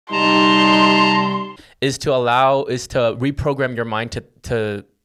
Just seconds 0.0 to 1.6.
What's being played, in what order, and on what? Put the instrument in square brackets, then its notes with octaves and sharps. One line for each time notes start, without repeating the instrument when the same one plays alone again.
[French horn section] C3 G3 [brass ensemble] D#4 [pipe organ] A5 A#5 [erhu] C6